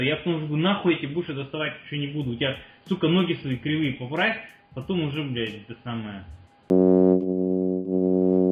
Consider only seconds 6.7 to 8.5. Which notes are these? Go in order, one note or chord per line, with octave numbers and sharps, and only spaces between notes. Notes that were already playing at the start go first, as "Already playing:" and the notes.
Already playing: F#2
F#2
F#2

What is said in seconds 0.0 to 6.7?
Я потом говорю, нахуй эти буши доставать еще не буду. У тебя, сука, ноги свои кривые поправь, потом уже, блядь, это самое,